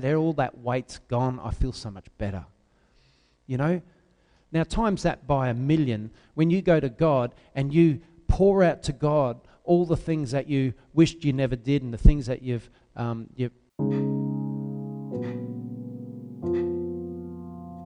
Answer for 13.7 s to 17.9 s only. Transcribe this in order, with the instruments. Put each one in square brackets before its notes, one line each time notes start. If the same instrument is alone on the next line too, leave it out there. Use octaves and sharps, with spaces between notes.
[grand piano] C#3 G#3 D#4 G#4
A#2 F#3 B3 F#4 B4
F2 F3 B3 F4